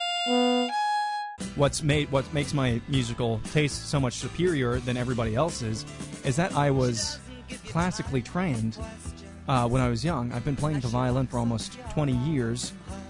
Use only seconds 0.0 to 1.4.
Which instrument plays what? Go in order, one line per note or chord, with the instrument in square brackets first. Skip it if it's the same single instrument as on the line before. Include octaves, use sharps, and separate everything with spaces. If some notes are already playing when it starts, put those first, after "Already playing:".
Already playing: [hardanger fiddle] F5
[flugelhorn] B3
[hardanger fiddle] G#5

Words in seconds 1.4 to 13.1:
what's made what makes my musical taste so much superior than everybody else's is that I was classically trained uh, when I was young. I've been playing the violin for almost 20 years,